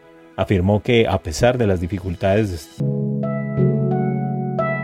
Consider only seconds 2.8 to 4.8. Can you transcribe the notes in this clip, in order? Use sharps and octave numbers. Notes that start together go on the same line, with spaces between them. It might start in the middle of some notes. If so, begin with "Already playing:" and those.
Already playing: C#3 E3 G#3
E5
C#3 F#3 A3
F#5
E5